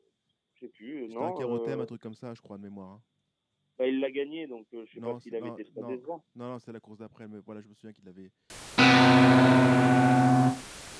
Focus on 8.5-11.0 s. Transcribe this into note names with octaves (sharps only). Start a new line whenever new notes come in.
C3 B3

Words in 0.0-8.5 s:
Je sais plus. C'était non. un kérothème, euh, un truc comme ça, je crois, de mémoire. hein. bah, il l'a gagné, donc euh, je sais Non, pas s'il c'est- avait non, été très non. décevant. Non, non, c'est la course d'après, mais voilà, je me souviens qu'il avait,